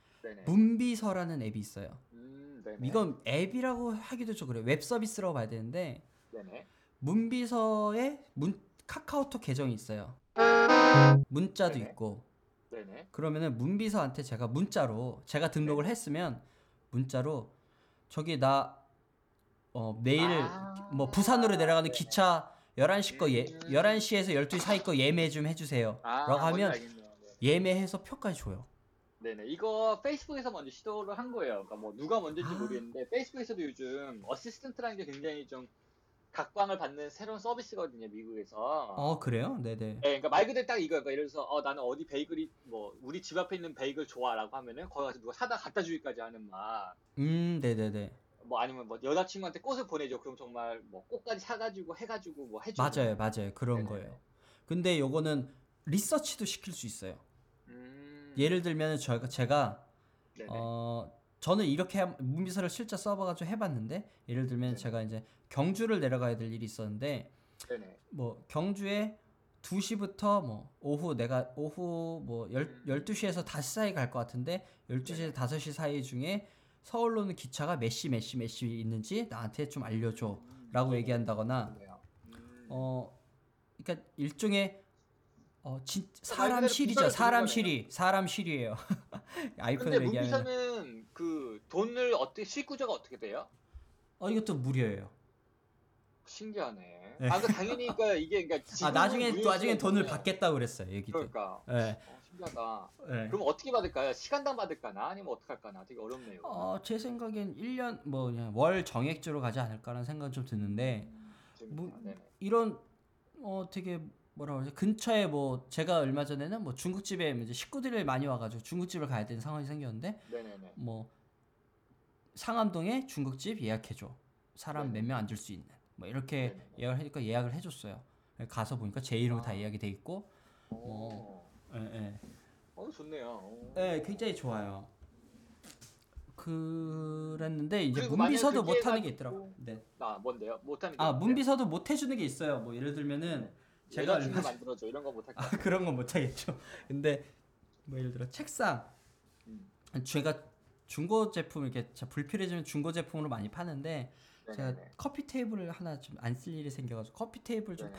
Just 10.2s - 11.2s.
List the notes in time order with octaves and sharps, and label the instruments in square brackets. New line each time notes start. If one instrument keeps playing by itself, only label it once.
[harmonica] A#3 G#4
[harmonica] B3 C4 D#4 [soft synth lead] G5
[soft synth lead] C#3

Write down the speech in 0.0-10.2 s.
네네. 문비서라는 앱이 있어요. 음. 이건 앱이라고 하기도 좀 그래요. 웹 서비스라고 봐야 되는데 네네. 문비서에 문 카카오톡 계정이 있어요.